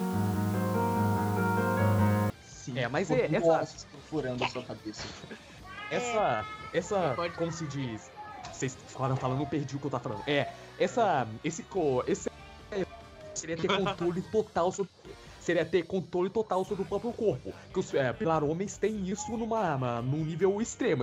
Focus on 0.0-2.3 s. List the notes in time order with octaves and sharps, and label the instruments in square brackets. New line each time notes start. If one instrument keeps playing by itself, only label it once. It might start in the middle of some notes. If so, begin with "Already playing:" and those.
Already playing: [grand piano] F#3 A#3
G#2
G#2
F#3 C5
A#3 A#4
G#2
G#2 G#4
F#3 A#4
A#3 C5
G#2 C#5
G#2 C5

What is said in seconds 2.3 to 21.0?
Sim. É, mas é, essa- furando a sua cabeça. Essa. Essa. Pode- Como se diz? Vocês ficaram falando, eu perdi o que eu tava falando. É, essa. Esse. co- esse seria ter controle total sobre. Seria ter controle total sobre o próprio corpo. Que os é, pilar homens têm isso numa, uma- num nível extremo.